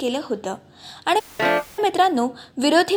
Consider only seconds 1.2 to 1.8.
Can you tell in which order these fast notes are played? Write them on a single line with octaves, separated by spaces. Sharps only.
A3 F3 D4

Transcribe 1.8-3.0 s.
मित्रांनो विरोधी